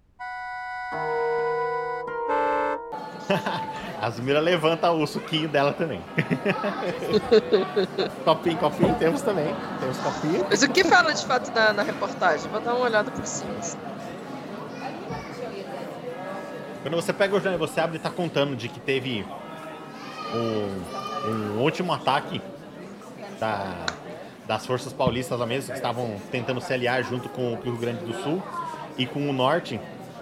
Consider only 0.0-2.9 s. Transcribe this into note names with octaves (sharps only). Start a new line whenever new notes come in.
F#5 B5
D#3 E4
B4
A#4 C6
D4 A4 C5